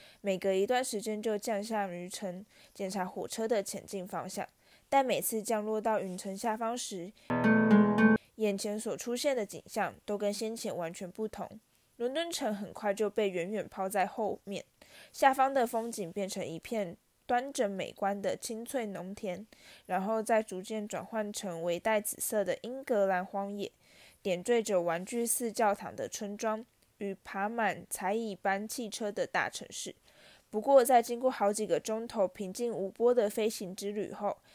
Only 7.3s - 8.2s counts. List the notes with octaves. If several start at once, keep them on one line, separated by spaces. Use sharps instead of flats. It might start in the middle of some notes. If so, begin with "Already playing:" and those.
Already playing: E2 B2
A3
G#3
A3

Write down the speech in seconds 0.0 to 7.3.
每隔一段时间就降下云层，检查火车的前进方向。但每次降落到云层下方时，